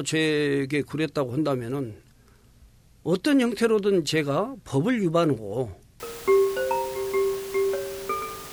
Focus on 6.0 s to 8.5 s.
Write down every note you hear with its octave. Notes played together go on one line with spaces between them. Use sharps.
A#4
G4
C5
A#5
G4
G4
G4
C#5
A4
A4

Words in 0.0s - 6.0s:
제게 그랬다고 한다면은 어떤 형태로든 제가 법을 위반하고